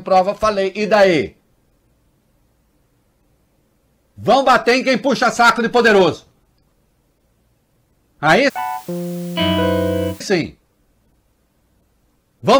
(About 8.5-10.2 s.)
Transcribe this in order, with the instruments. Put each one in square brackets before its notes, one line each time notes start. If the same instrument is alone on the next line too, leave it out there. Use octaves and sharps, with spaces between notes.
[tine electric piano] F#5 A5 B5
F3
[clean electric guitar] F#2 D#4 E4
[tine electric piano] B4 C5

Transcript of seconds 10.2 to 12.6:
sim. Vão